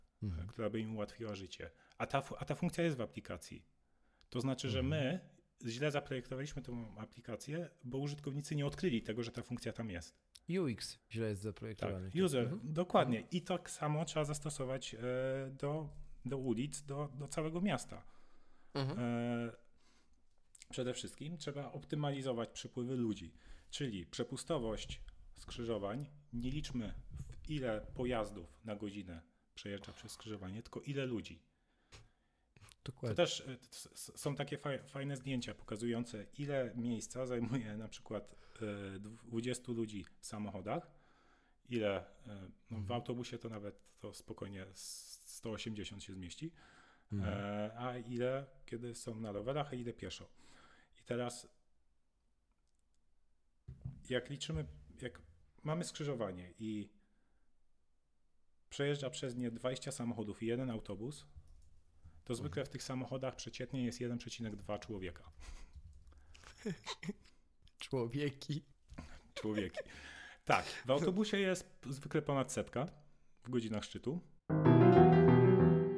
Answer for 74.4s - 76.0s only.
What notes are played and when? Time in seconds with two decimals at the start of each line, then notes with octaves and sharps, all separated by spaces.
74.50 G#1
74.65 B2 E4
74.81 F#3 F4
74.92 F4
74.96 E2 F#4
75.12 E2 G4
75.28 B2 G4
75.44 F#3
75.59 E2